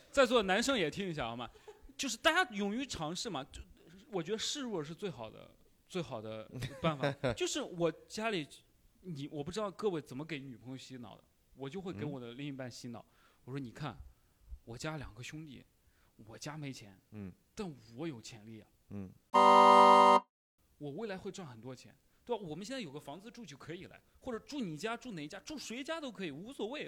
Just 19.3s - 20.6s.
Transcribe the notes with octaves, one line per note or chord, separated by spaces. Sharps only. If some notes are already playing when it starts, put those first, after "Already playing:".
G3 B3 A#5 C6